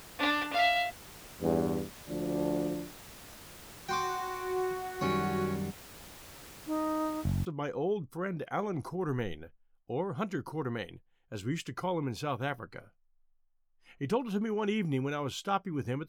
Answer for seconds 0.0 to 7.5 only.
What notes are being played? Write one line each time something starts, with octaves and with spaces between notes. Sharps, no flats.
D4
E5 F5
E2 G2
D2 F3 D4
F#4 G5 C6 D6
F#2 D#3 G3 C#4 C#5
D#4
F#1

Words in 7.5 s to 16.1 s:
of my old friend Allan Quatermain, or Hunter Quatermain, as we used to call him in South Africa. He told it to me one evening when I was stopping with him at